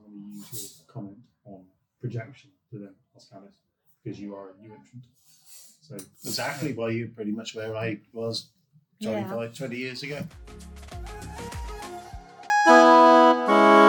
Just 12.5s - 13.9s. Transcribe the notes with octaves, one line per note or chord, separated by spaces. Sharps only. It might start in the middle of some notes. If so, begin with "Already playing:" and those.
Already playing: G#5
B3 E4
G#3 C#4 E4 C#6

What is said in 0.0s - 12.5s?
going to use your comment on projection to then ask Alice because you are a new entrant. So exactly why you're pretty much where I was 25, yeah. 20 years ago.